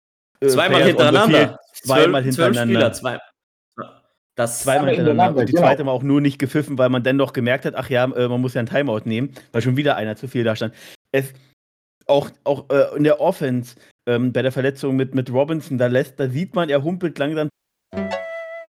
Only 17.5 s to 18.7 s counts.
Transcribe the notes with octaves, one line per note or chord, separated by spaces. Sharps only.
F#2 G3 E5
C#5 F#5 A5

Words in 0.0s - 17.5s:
Äh, zweimal hintereinander. Zweimal hintereinander. Spieler, zwei, das zweimal hintereinander. Und die genau. zweite Mal auch nur nicht gepfiffen, weil man dann doch gemerkt hat, ach ja, äh, man muss ja ein Timeout nehmen, weil schon wieder einer zu viel da stand. Es, auch auch äh, in der Offense, ähm, bei der Verletzung mit, mit Robinson, da lässt, da sieht man, er humpelt langsam